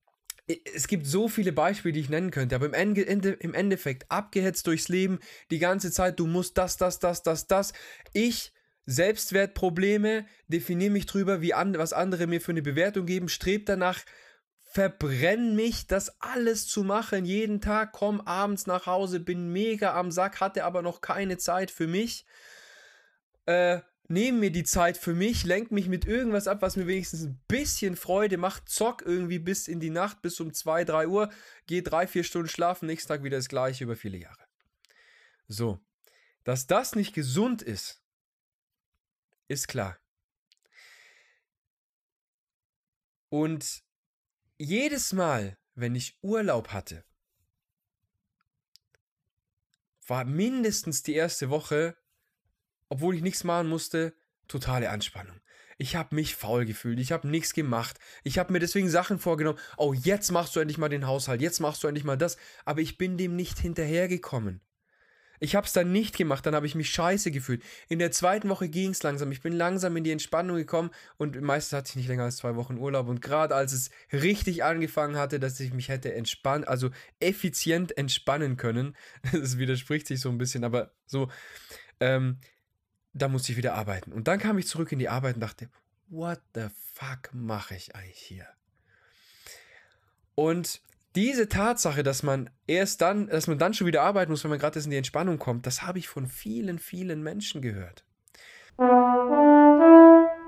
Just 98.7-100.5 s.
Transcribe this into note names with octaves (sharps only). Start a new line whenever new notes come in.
B3
D4
E4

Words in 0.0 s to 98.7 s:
es gibt so viele Beispiele, die ich nennen könnte, aber im, Ende, im Endeffekt abgehetzt durchs Leben, die ganze Zeit, du musst das, das, das, das, das. Ich, Selbstwertprobleme, definiere mich drüber, wie an, was andere mir für eine Bewertung geben, strebe danach, verbrenn mich, das alles zu machen, jeden Tag, komm abends nach Hause, bin mega am Sack, hatte aber noch keine Zeit für mich. Äh, nehme mir die Zeit für mich, lenke mich mit irgendwas ab, was mir wenigstens ein bisschen Freude macht, zock irgendwie bis in die Nacht, bis um 2, 3 Uhr, gehe drei, vier Stunden schlafen, nächsten Tag wieder das gleiche über viele Jahre. So, dass das nicht gesund ist, ist klar. Und jedes Mal, wenn ich Urlaub hatte, war mindestens die erste Woche obwohl ich nichts machen musste, totale Anspannung. Ich habe mich faul gefühlt, ich habe nichts gemacht. Ich habe mir deswegen Sachen vorgenommen. Oh, jetzt machst du endlich mal den Haushalt, jetzt machst du endlich mal das. Aber ich bin dem nicht hinterhergekommen. Ich habe es dann nicht gemacht, dann habe ich mich scheiße gefühlt. In der zweiten Woche ging es langsam. Ich bin langsam in die Entspannung gekommen und meistens hatte ich nicht länger als zwei Wochen Urlaub. Und gerade als es richtig angefangen hatte, dass ich mich hätte entspannen, also effizient entspannen können, das widerspricht sich so ein bisschen, aber so, ähm, da musste ich wieder arbeiten. Und dann kam ich zurück in die Arbeit und dachte, what the fuck mache ich eigentlich hier? Und diese Tatsache, dass man erst dann, dass man dann schon wieder arbeiten muss, wenn man gerade in die Entspannung kommt, das habe ich von vielen, vielen Menschen gehört.